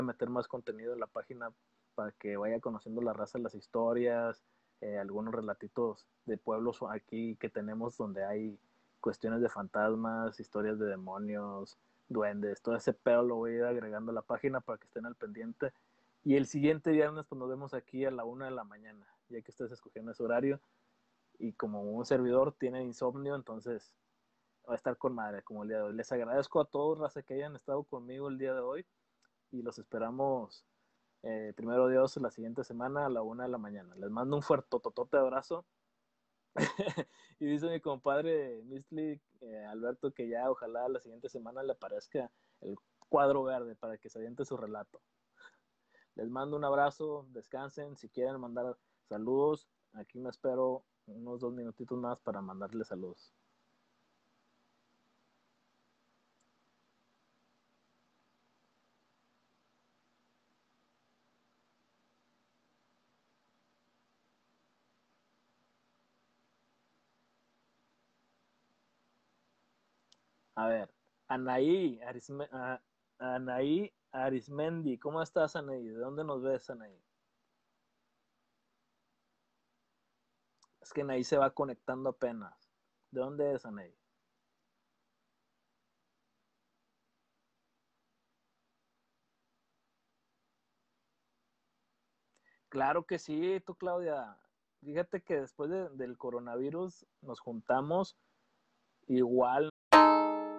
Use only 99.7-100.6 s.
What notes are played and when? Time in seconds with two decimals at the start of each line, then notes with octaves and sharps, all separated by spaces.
99.93 G#3 D#4 A4